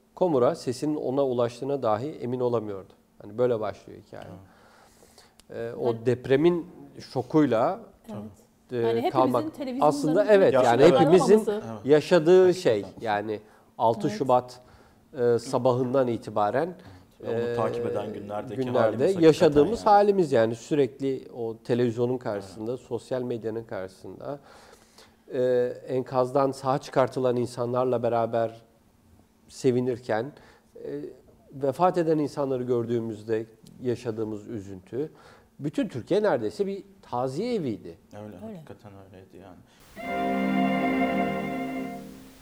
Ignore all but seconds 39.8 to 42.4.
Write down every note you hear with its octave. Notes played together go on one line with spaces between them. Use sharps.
D#2 G3 C4 F5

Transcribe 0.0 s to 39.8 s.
Komura sesinin ona ulaştığına dahi emin olamıyordu. Hani böyle başlıyor hikaye. Ee, o depremin şokuyla Evet. e, Yani hepimizin kalmak aslında evet Ya- yani evet. hepimizin Olamaması. yaşadığı şey yani 6 Evet. Şubat e, sabahından itibaren Onu e, takip eden günlerdeki günlerde yaşadığımız yani. halimiz yani sürekli o televizyonun karşısında, sosyal medyanın karşısında e, enkazdan sağ çıkartılan insanlarla beraber sevinirken e, vefat eden insanları gördüğümüzde yaşadığımız üzüntü bütün Türkiye neredeyse bir taziye eviydi. Öyle, Öyle. hakikaten öyleydi yani.